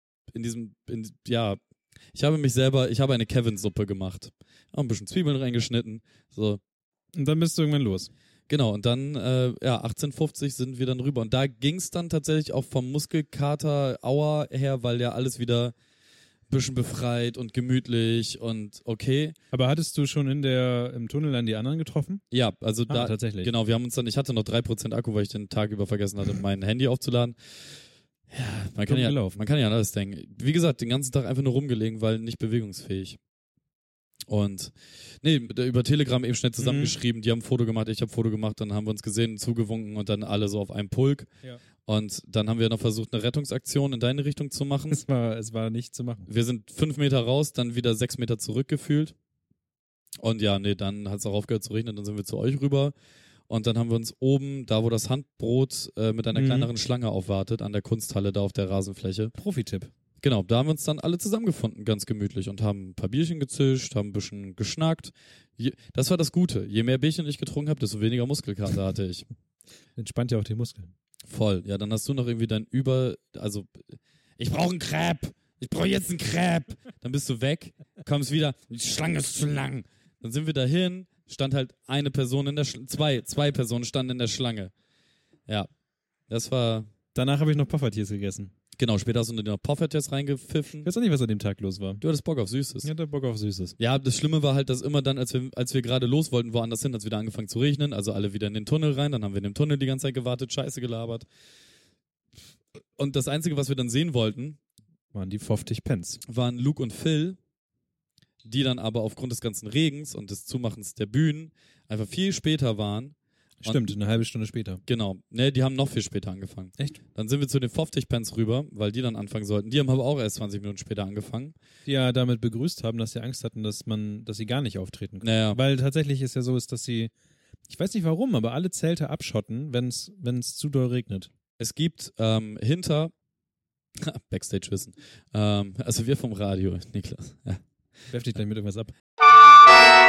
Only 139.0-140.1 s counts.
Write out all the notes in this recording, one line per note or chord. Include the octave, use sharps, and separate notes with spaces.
A4 F#5 D6
A#3 B3 F#4 A4 E5